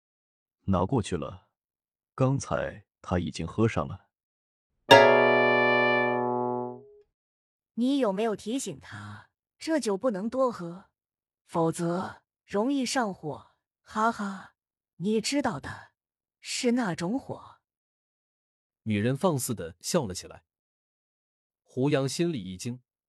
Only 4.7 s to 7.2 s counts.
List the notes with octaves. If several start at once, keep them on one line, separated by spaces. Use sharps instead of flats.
B2 G#4 C#5 D5 E5 F5 A#5